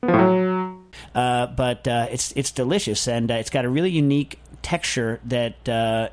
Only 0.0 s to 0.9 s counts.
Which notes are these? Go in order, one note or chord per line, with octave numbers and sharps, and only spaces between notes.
B3
F3
A2
F#3